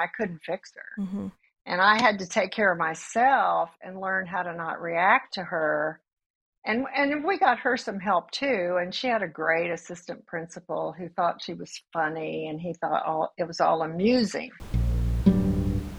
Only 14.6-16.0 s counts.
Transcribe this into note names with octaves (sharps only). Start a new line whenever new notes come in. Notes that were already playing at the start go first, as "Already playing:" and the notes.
A#1
D1 G2 F#3 G3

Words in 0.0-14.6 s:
I couldn't fix her. Mm-hmm. And I had to take care of myself and learn how to not react to her. And and we got her some help too. And she had a great assistant principal who thought she was funny and he thought all it was all amusing,